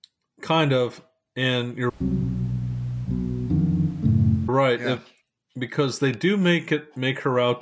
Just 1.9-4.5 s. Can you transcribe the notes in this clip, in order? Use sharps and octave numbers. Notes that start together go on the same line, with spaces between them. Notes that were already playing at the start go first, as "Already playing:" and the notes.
C2 C3 F#3
B1
B1 B2
F2 D3 D#3
F#2 A2 C#3 A3